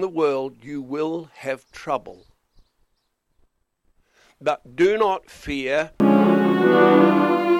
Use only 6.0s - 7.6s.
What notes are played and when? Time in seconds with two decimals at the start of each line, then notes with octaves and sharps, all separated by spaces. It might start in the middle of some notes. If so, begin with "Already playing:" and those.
Already playing: D3 F3 G#3 C#4
6.23 F#4
6.60 E3 G3 B3 D4
6.98 F4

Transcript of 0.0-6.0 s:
the world you will have trouble. But do not fear,